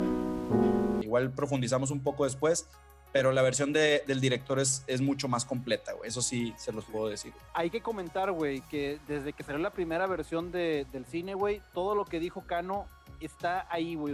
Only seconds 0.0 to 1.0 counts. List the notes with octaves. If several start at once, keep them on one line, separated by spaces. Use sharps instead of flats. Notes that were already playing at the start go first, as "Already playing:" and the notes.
Already playing: F#3 B3 D#4
A#2 G#3 B3 F#4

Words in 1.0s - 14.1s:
Igual profundizamos un poco después, pero la versión del director es, es mucho más completa, güey. Eso sí se los puedo decir. Hay que comentar, güey, que desde que salió la primera versión del cine, güey, todo lo que dijo Cano está ahí, güey.